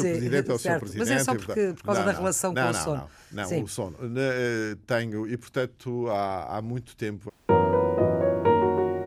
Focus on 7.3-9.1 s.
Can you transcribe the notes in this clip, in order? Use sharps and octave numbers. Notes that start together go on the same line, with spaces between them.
F#2 E3 B3 A#4
B4
F#2 E3 B3 D#5
C#5
F#2 D#3 A#3 A#4
F#4
F#4